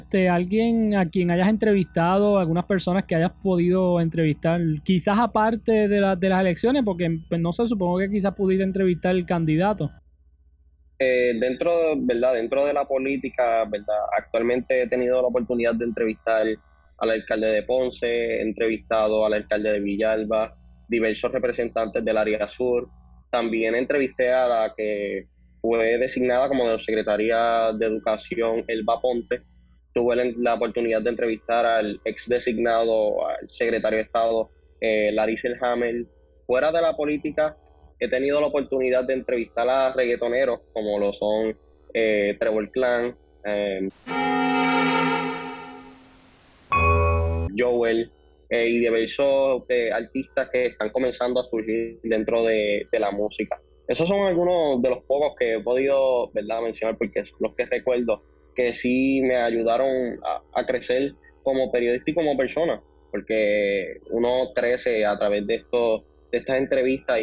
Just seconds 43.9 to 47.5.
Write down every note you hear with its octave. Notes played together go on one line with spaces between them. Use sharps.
E3 C4 G#4 A#4 F#5 E6
E2 C#6 D#7